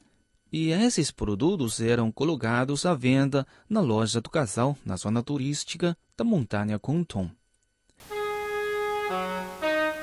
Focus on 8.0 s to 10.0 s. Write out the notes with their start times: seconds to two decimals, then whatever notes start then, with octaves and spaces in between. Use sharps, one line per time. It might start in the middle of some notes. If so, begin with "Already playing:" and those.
8.12 G#4
9.10 F#3
9.63 D#4